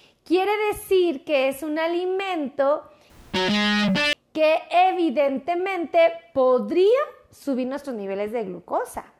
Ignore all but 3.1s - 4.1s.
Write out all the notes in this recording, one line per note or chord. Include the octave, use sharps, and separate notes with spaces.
F#3
G#3
D4